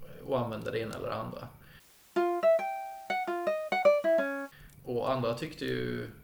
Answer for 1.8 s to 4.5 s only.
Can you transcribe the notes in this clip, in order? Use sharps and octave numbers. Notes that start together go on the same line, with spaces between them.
F4
E5
G5
F#5
F4
D#5
F#5
D5
E4
C#4